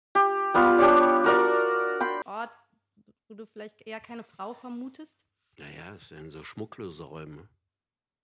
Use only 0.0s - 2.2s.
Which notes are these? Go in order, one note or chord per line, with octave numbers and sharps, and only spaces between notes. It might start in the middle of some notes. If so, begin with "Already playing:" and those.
G4
G3 B3 F4
D4 G4 C#5 D5
F#4 A#4 D5
G5 B5 C6